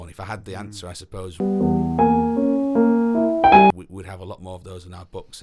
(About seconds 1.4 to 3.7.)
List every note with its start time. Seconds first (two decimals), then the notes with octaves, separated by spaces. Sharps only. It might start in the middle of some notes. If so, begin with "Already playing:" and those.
Already playing: G3 B3
1.60 E2
1.98 A#3 G#5
2.36 C#4
2.75 A#3
3.15 E4
3.44 G5
3.52 G3 G#5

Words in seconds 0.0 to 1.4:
one. If I had the answer, I suppose